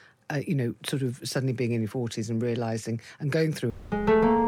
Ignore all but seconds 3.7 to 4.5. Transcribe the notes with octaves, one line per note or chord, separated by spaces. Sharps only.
G#3
A3
A#3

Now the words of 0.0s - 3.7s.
Uh, you know, sort of suddenly being in your 40s and realizing and going through